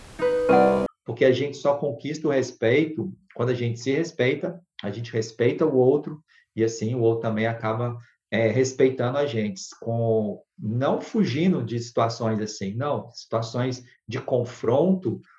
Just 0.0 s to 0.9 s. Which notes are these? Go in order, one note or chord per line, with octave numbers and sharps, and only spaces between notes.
D#4 B4
C2 B4 D5 D#5 F#5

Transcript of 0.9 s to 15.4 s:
porque a gente só conquista o respeito quando a gente se respeita, a gente respeita o outro e assim o outro também acaba é, respeitando a gente, com não fugindo de situações assim, não, situações de confronto